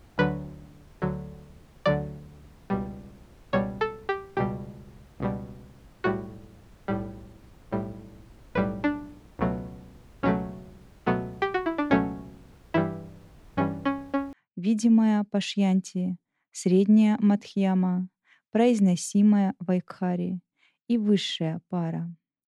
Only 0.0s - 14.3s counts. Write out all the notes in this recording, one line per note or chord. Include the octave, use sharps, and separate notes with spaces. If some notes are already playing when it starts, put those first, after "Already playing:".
D2 D3 F#3 B4
D2 D3 F#3
D2 D3 F#3 D5
C#2 B2 G3
C#2 B2 G3 C#5
A4
G4
C#2 B2 G3 G4
C#2 B2 G3
B1 A2 G3 F#4
B1 A2 G3
B1 A2 G3
B1 A2 G3 B4
D4
C#2 B2 F#3 A3
C#2 B2 F#3 A3 C#4
C#2 B2 F#3 A3 B3
G4
F#4
E4
D4
C#2 B2 F#3 A3 C#4
G2 E3 G3 E4
G2 E3 G3 C#4
C#4
C#4